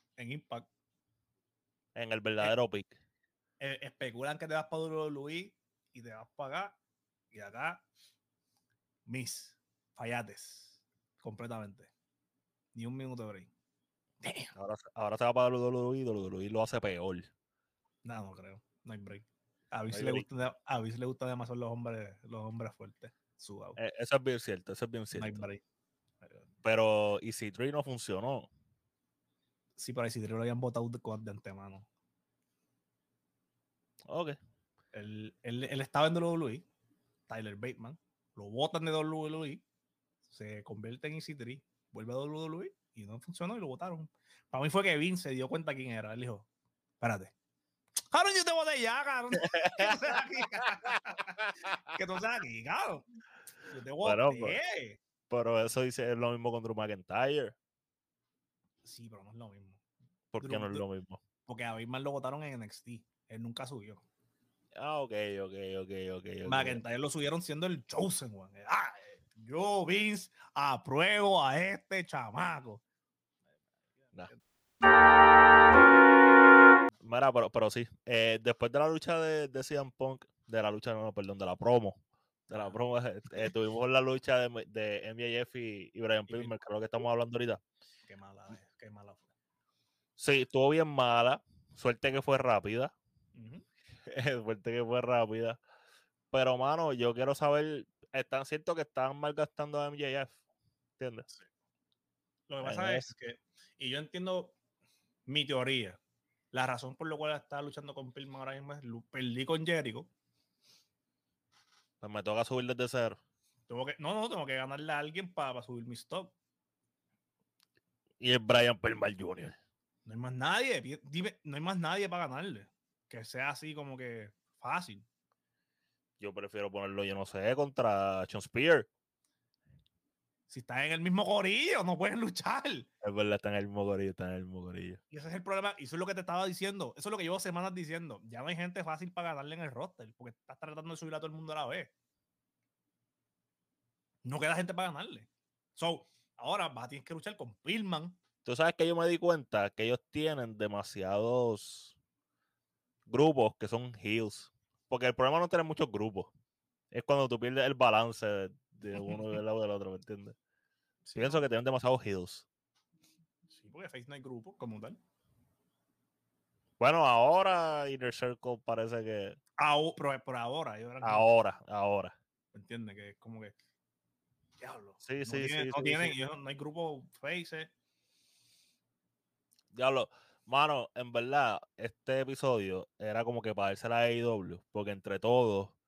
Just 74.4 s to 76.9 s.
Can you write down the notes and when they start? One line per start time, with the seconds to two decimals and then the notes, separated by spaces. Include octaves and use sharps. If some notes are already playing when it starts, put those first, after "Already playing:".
74.83 D#2 G4 A4 G5 A#5
75.73 C#4 F4 F#4 A#4 B4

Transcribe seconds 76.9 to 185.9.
Mira, pero, pero sí. eh, después de la lucha de, de CM Punk, de la lucha, no, perdón, de la promo. De la promo, eh, eh, tuvimos la lucha de, de MJF y, y Brian Pillman, que es lo que estamos hablando ahorita. Qué mala, es, qué mala fue. Sí, estuvo bien mala. Suerte que fue rápida. Suerte que fue rápida. Pero, mano, yo quiero saber. Están cierto que están malgastando a MJF. ¿Entiendes? Lo que pasa es que, y yo entiendo mi teoría, la razón por la cual está luchando con Pillman ahora mismo es, perdí con Jericho, Pues me toca subir desde cero. tengo que, no, no, tengo que ganarle a alguien para subir mi stop. Y es Brian Pillman Jr. No hay más nadie. Dime, no hay más nadie para ganarle. Que sea así como que fácil. Yo prefiero ponerlo, yo no sé, contra Sean Spear. Si están en el mismo corillo, no pueden luchar. Es verdad, está en el mismo gorillo, está en el mismo gorillo. Y ese es el problema. Y eso es lo que te estaba diciendo. Eso es lo que llevo semanas diciendo. Ya no hay gente fácil para ganarle en el roster. Porque estás tratando de subir a todo el mundo a la vez. No queda gente para ganarle. So, ahora vas a tener que luchar con Pillman. Tú sabes que yo me di cuenta que ellos tienen demasiados grupos que son heels. Porque el problema no es tener muchos grupos. Es cuando tú pierdes el balance de, de uno del lado del otro, ¿me entiendes? Pienso que tienen demasiados heels. Sí, porque Face no hay grupo como tal. Bueno, ahora Inner Circle parece que. Aho- pero por ahora, yo ahora Ahora, ahora. ¿Entiendes? Que es como que. Diablo. Sí, no sí, tienen, sí, no, sí, tienen- sí. no hay grupo Face. Diablo, mano, en verdad, este episodio era como que para darse la AEW, porque entre todos,